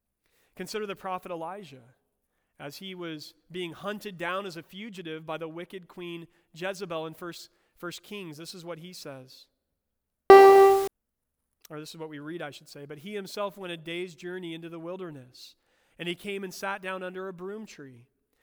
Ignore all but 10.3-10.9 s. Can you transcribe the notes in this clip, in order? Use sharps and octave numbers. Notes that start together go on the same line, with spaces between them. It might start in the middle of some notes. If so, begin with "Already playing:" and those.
Already playing: G4